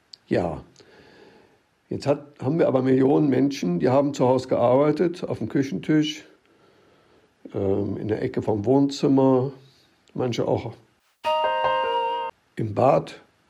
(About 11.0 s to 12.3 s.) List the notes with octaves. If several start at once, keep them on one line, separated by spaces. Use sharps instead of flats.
D#5 A#5
C5
C5
A#4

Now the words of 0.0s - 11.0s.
Jahr. Jetzt hat, haben wir aber Millionen Menschen, die haben zu Hause gearbeitet, auf dem Küchentisch, ähm, in der Ecke vom Wohnzimmer, manche auch